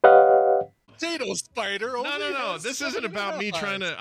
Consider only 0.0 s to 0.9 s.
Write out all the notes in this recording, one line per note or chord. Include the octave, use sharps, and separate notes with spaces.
G4 B4 C#5 D#5 F5 F#5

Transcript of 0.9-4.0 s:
potato spider. no, only no, no. This isn't about me and a half trying to.